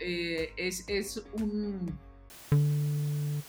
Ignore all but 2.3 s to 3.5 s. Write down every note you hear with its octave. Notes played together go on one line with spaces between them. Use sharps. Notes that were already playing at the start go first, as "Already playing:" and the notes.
D3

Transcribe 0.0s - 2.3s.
Eh, es, es un